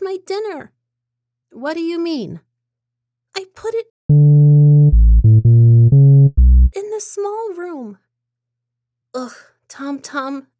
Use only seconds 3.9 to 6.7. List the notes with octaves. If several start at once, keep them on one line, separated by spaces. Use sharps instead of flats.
D3
A1
A2
A#2
C#3
B1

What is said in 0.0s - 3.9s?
my dinner. What do you mean? I put it